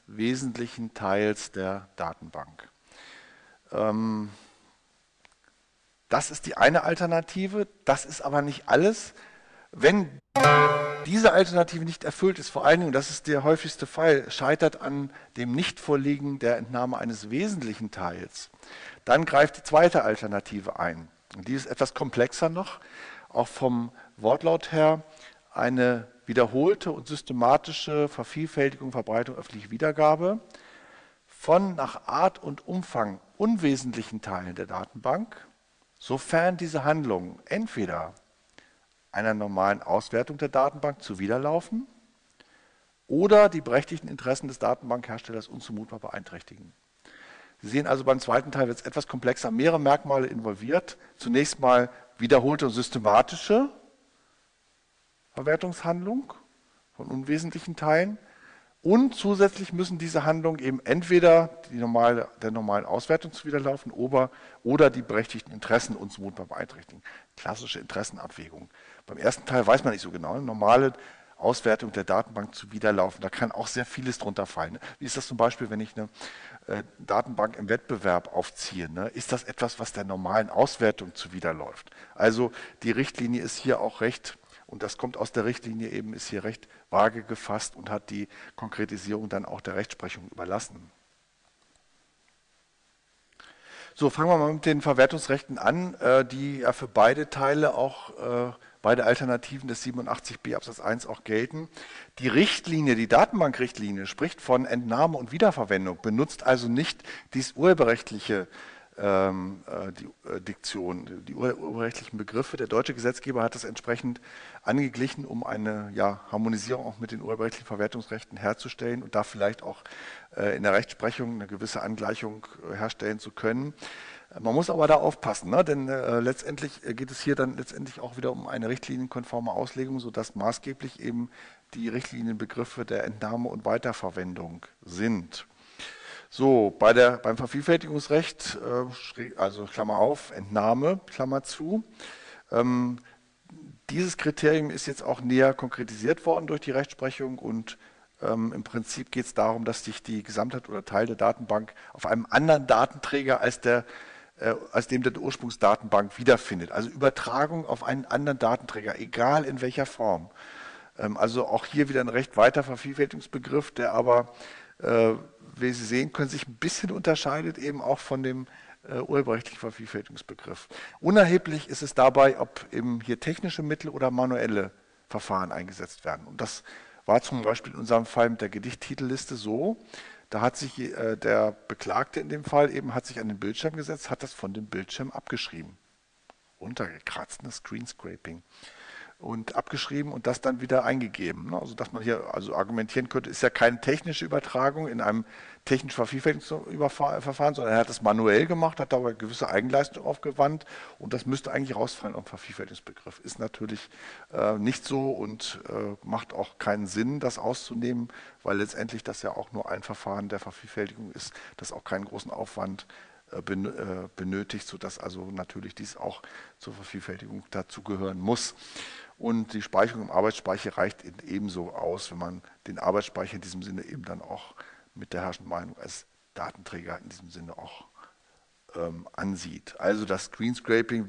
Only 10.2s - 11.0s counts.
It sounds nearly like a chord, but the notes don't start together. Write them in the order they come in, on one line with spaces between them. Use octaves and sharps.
C#4 C4 D3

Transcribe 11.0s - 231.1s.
diese Alternative nicht erfüllt ist, vor allen Dingen, das ist der häufigste Fall, scheitert an dem Nichtvorliegen der Entnahme eines wesentlichen Teils, dann greift die zweite Alternative ein. Und die ist etwas komplexer noch, auch vom Wortlaut her eine wiederholte und systematische Vervielfältigung, Verbreitung, öffentliche Wiedergabe von nach Art und Umfang unwesentlichen Teilen der Datenbank, sofern diese Handlungen entweder einer normalen Auswertung der Datenbank zuwiderlaufen oder die berechtigten Interessen des Datenbankherstellers unzumutbar beeinträchtigen. Sie sehen also beim zweiten Teil wird es etwas komplexer, mehrere Merkmale involviert. Zunächst mal wiederholte und systematische Verwertungshandlung von unwesentlichen Teilen. Und zusätzlich müssen diese Handlungen eben entweder die normale, der normalen Auswertung zuwiderlaufen oder, oder die berechtigten Interessen unzumutbar beeinträchtigen. Klassische Interessenabwägung. Beim ersten Teil weiß man nicht so genau. Eine normale Auswertung der Datenbank zuwiderlaufen. Da kann auch sehr vieles drunter fallen. Wie ist das zum Beispiel, wenn ich eine äh, Datenbank im Wettbewerb aufziehe? Ne? Ist das etwas, was der normalen Auswertung zuwiderläuft? Also die Richtlinie ist hier auch recht und das kommt aus der Richtlinie eben, ist hier recht vage gefasst und hat die Konkretisierung dann auch der Rechtsprechung überlassen. So, fangen wir mal mit den Verwertungsrechten an, äh, die ja für beide Teile auch, äh, beide Alternativen des 87b Absatz 1 auch gelten. Die Richtlinie, die Datenbankrichtlinie spricht von Entnahme und Wiederverwendung, benutzt also nicht dieses urheberrechtliche ähm, äh, die äh, Diktion, die urheberrechtlichen Begriffe. Der deutsche Gesetzgeber hat das entsprechend angeglichen, um eine ja, Harmonisierung auch mit den urheberrechtlichen Verwertungsrechten herzustellen und da vielleicht auch äh, in der Rechtsprechung eine gewisse Angleichung äh, herstellen zu können. Man muss aber da aufpassen, ne? denn äh, letztendlich geht es hier dann letztendlich auch wieder um eine richtlinienkonforme Auslegung, sodass maßgeblich eben die Richtlinienbegriffe der Entnahme und sind. So, bei der, beim Vervielfältigungsrecht, äh, also Klammer auf, Entnahme, Klammer zu. Ähm, dieses Kriterium ist jetzt auch näher konkretisiert worden durch die Rechtsprechung und ähm, im Prinzip geht es darum, dass sich die Gesamtheit oder Teil der Datenbank auf einem anderen Datenträger als der äh, als dem der Ursprungsdatenbank wiederfindet. Also Übertragung auf einen anderen Datenträger, egal in welcher Form. Ähm, also auch hier wieder ein recht weiter Vervielfältigungsbegriff, der aber wie Sie sehen können, sich ein bisschen unterscheidet eben auch von dem äh, urheberrechtlichen Vervielfältigungsbegriff. Unerheblich ist es dabei, ob eben hier technische Mittel oder manuelle Verfahren eingesetzt werden. Und das war zum Beispiel in unserem Fall mit der Gedichttitelliste so. Da hat sich äh, der Beklagte in dem Fall eben hat sich an den Bildschirm gesetzt, hat das von dem Bildschirm abgeschrieben. Runtergekratzt, ne? Screenscraping und abgeschrieben und das dann wieder eingegeben. Ne? Also dass man hier also argumentieren könnte, ist ja keine technische Übertragung in einem technischen Vervielfältigungsverfahren, sondern er hat das manuell gemacht, hat dabei gewisse Eigenleistung aufgewandt und das müsste eigentlich rausfallen am Vervielfältigungsbegriff. Ist natürlich äh, nicht so und äh, macht auch keinen Sinn, das auszunehmen, weil letztendlich das ja auch nur ein Verfahren der Vervielfältigung ist, das auch keinen großen Aufwand äh, benötigt, sodass also natürlich dies auch zur Vervielfältigung dazugehören muss. Und die Speicherung im Arbeitsspeicher reicht ebenso aus, wenn man den Arbeitsspeicher in diesem Sinne eben dann auch mit der herrschenden Meinung als Datenträger in diesem Sinne auch ähm, ansieht. Also das Screenscraping,